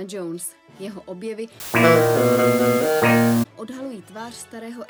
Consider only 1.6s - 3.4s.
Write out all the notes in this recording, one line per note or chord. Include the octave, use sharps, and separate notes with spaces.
A#2 A#3 E4
E3
D#3
B2
B2
B2
D#3
A#2 D#3 A#3 D#4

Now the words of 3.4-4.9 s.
odhalují tvář starého